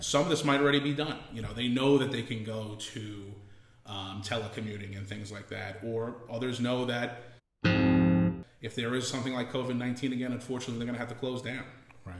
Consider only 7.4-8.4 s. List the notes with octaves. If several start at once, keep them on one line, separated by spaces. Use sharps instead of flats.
C2 F2 G#2 F3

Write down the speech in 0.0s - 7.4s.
Some of this might already be done. You know, they know that they can go to um, telecommuting and things like that, or others know that